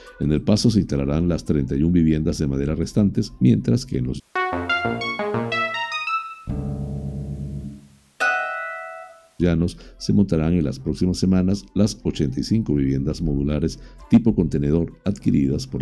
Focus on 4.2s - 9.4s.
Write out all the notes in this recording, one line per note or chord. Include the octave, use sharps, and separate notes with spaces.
F#4
F2
F5
A#1
C#6
G#3
A#2
E5
A#5
D#6
E6
G1 C#2 D3
D#5 E5 F#5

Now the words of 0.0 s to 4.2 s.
En El Paso se instalarán las 31 viviendas de madera restantes, mientras que en Los